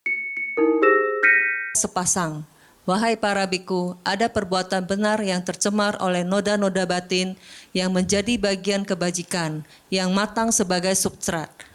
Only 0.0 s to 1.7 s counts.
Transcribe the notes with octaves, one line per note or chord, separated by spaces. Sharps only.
C#7
C#7
D#4 E4 A#4
G4 G#4 C5 E6 A#6 E7
F6 G6 A#6 B6 C#7 D#7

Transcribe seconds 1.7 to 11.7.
sepasang. Wahai para biku, ada perbuatan benar yang tercemar oleh noda-noda batin yang menjadi bagian kebajikan, yang matang sebagai substrat.